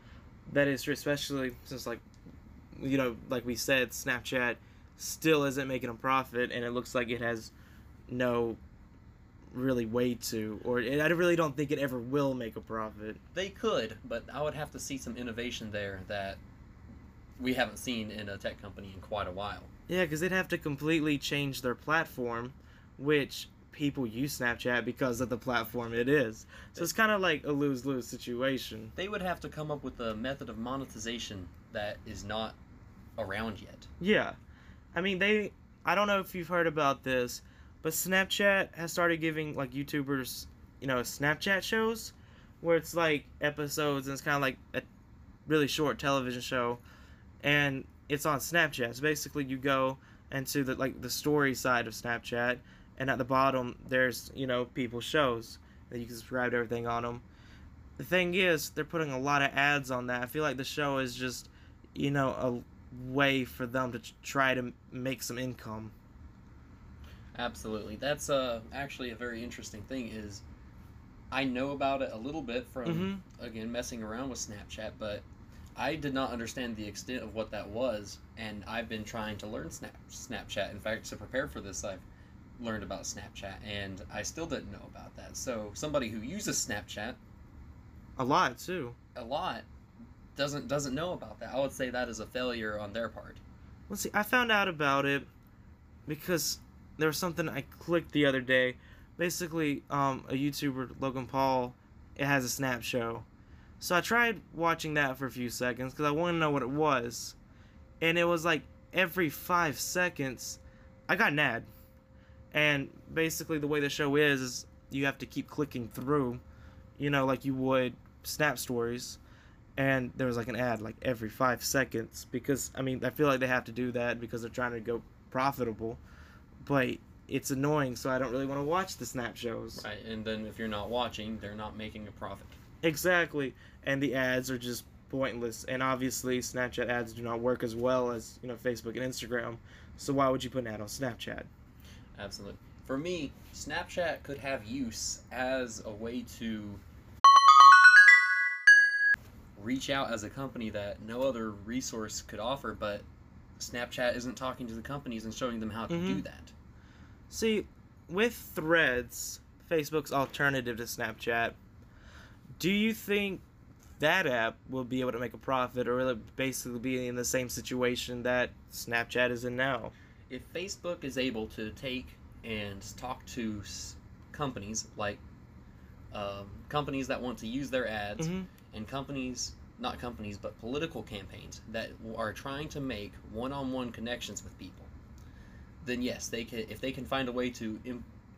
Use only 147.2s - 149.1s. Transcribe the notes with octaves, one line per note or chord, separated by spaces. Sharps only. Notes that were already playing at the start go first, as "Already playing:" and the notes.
C#6
C#6
D#6
C#6
F#6
F#6
G#6
B6
G#6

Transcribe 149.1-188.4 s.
reach out as a company that no other resource could offer, but Snapchat isn't talking to the companies and showing them how to do Mhm. that. See, with Threads, Facebook's alternative to Snapchat, do you think that app will be able to make a profit, or will it basically be in the same situation that Snapchat is in now? If Facebook is able to take and talk to companies like um, companies that want to use their ads Mhm. and companies not companies but political campaigns that are trying to make one-on-one connections with people then yes they can if they can find a way to Im-